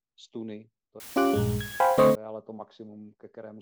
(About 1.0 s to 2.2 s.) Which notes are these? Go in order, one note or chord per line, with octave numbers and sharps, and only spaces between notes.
C#4 F4 G4 D6 F#6
A#1 G2 G#3
G#6
C5 F5 G5 G#5 B5
D3 A3 C4 C5 D#5 C#6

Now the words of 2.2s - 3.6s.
je ale to maximum, ke kterému